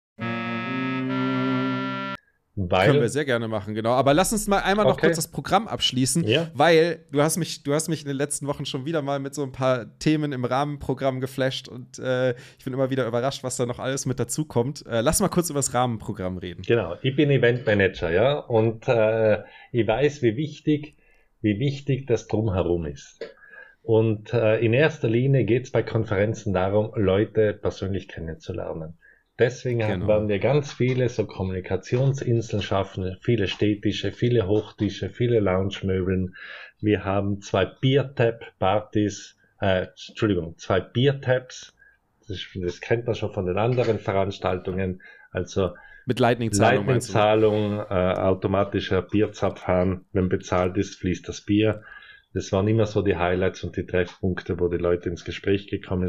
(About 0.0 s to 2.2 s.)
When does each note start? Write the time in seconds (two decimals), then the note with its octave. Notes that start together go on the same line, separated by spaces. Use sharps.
0.20 A#2 F#3
0.63 C3
1.08 G3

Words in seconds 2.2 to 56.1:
Weil, Können wir sehr gerne machen, genau. Aber lass uns mal einmal okay. noch kurz das Programm abschließen, ja. weil du hast mich, du hast mich in den letzten Wochen schon wieder mal mit so ein paar Themen im Rahmenprogramm geflasht und äh, ich bin immer wieder überrascht, was da noch alles mit dazu kommt. Äh, lass mal kurz über das Rahmenprogramm reden. Genau, ich bin Eventmanager, ja, und äh, ich weiß, wie wichtig wie wichtig das drumherum ist. Und äh, in erster Linie geht es bei Konferenzen darum, Leute persönlich kennenzulernen. Deswegen genau. werden wir ganz viele so Kommunikationsinseln schaffen, viele Städtische, viele Hochtische, viele Lounge-Möbeln. Wir haben zwei Beer-Tap-Partys, äh, Entschuldigung, zwei Beer-Taps. Das, das kennt man schon von den anderen Veranstaltungen. Also mit Lightning-Zahlung. Lightning-Zahlung, äh, automatischer Bierzapfhahn. Wenn bezahlt ist, fließt das Bier. Das waren immer so die Highlights und die Treffpunkte, wo die Leute ins Gespräch gekommen